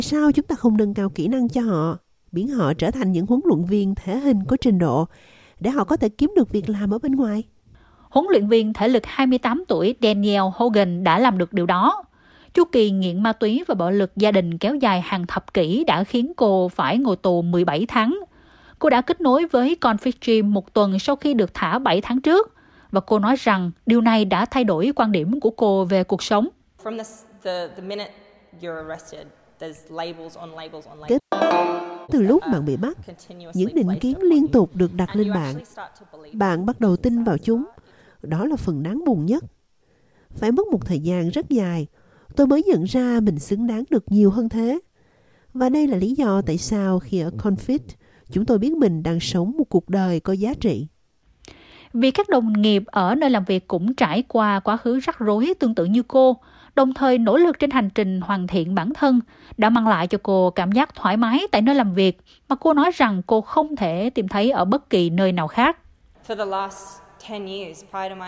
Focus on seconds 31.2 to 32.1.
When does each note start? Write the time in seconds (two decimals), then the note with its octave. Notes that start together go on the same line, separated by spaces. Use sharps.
31.32 G3
31.42 E4
31.51 F3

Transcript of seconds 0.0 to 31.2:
sao chúng ta không nâng cao kỹ năng cho họ, biến họ trở thành những huấn luyện viên thể hình có trình độ để họ có thể kiếm được việc làm ở bên ngoài? Huấn luyện viên thể lực 28 tuổi Daniel Hogan đã làm được điều đó. Chu kỳ nghiện ma túy và bạo lực gia đình kéo dài hàng thập kỷ đã khiến cô phải ngồi tù 17 tháng. Cô đã kết nối với Conflict Gym một tuần sau khi được thả 7 tháng trước và cô nói rằng điều này đã thay đổi quan điểm của cô về cuộc sống. Kể